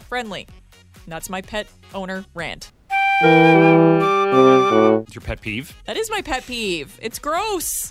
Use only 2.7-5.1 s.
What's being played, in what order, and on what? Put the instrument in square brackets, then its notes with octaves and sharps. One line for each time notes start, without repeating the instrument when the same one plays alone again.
[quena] G5
[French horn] E3 [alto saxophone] A#4
[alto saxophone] G3
[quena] D6
[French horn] C3 [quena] D6
[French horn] A2 [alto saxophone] F#4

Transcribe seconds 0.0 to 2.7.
friendly. And that's my pet owner rant.